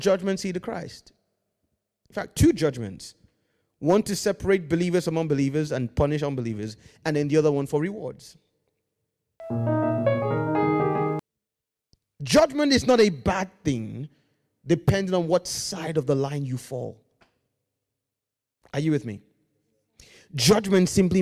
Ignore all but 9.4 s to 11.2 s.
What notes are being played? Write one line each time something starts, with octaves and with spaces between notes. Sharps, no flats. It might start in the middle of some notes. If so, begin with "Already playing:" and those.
Already playing: E5
A#2
D#4
A#2 E5
A#2
C#5
A#2
G#4
D#3 A#4
D#4
G#4
D#3
D#3 G4
D#3 G#4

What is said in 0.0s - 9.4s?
judgment seat of Christ. In fact, two judgments one to separate believers from unbelievers and punish unbelievers, and then the other one for rewards.